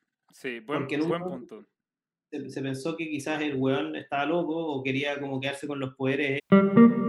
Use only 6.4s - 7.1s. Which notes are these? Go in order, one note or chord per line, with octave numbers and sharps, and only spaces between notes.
G3
A#3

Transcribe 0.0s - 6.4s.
sí, buen, buen punto. Se, pensó que quizás el weón estaba loco o quería como quedarse con los poderes